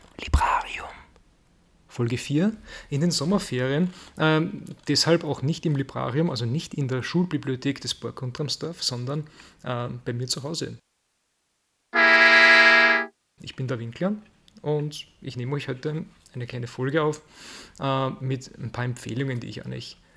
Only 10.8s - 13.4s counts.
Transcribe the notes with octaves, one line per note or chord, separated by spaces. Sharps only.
A#3 E4 G4 G#4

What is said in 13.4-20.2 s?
Ich bin der Winkler und ich nehme euch heute eine kleine Folge auf äh, mit ein paar Empfehlungen, die ich an euch